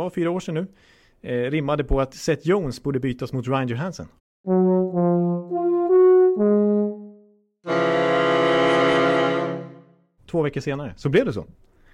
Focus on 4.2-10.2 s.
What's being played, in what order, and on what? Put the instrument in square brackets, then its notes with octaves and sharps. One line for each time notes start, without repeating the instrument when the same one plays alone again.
[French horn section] F#3
F3
F4
F#4
G#3
[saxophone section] C#3 E3 F3